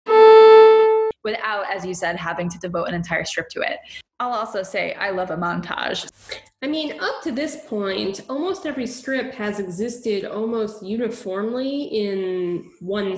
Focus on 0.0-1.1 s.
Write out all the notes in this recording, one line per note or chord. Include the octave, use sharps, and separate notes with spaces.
A4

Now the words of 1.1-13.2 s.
without as you said having to devote an entire strip to it I'll also say I love a montage. I mean, up to this point, almost every strip has existed almost uniformly in one